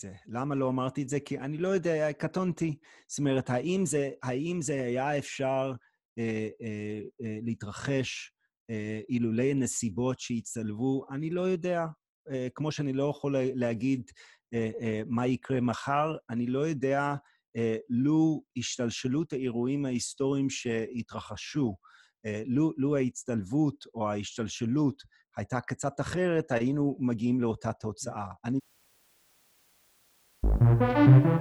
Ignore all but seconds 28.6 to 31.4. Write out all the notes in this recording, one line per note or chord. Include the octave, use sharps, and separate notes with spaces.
G#1
A#2
B3
D4
C3
E3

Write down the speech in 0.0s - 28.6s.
זה. למה לא אמרתי את זה? כי אני לא יודע, קטונתי. זאת אומרת, האם זה, האם זה היה אפשר אה, אה, אה, להתרחש אה, אילולי נסיבות שהצטלבו? אני לא יודע. אה, כמו שאני לא יכול להגיד אה, אה, מה יקרה מחר, אני לא יודע אה, לו השתלשלות האירועים ההיסטוריים שהתרחשו, אה, לו, לו ההצטלבות או ההשתלשלות הייתה קצת אחרת, היינו מגיעים לאותה תוצאה. אני